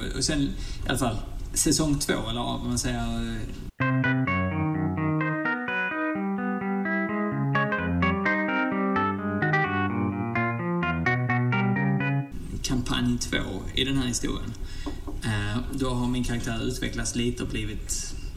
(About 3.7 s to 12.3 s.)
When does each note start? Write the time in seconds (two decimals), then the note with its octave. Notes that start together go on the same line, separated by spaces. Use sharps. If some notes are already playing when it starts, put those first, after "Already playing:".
3.80 C3 C5
4.04 C3 B4
4.27 F#2 C#5
4.51 D#3
4.74 F#2
4.97 D#3
5.21 D#4 C5
5.45 B3 A#4
5.68 F#3 B4
5.91 D#4
6.15 G3
6.38 B3
6.61 G3
6.85 E4
7.09 G#3
7.32 C#3
7.55 G#3 C#5
7.72 C5
7.78 F2 B4
8.02 G3 C#5
8.25 D#4 C5
8.48 C4 A#4
8.72 G3
8.96 G2 A4
9.19 G#3
9.42 D#3 F#4
9.53 G4
9.64 G2 F#4
9.90 A#2
10.12 A#2
10.35 A#2 F4
10.59 F3
10.82 E2 F4
11.06 B2 F#4
11.29 B2 F#4
11.52 G3 A#4
11.76 C#3 A#4
12.00 C#3 B4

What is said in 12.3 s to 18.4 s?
kampanj två i den här historien. Eh, Då har min karaktär utvecklats lite och blivit